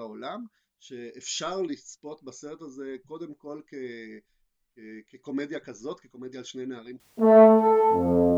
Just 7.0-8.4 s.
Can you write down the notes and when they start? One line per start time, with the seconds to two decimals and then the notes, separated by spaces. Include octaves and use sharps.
7.20 A3
7.60 A4
7.93 F2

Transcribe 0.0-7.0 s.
בעולם, שאפשר לצפות בסרט הזה קודם כל כ... כקומדיה כזאת, כקומדיה על שני נערים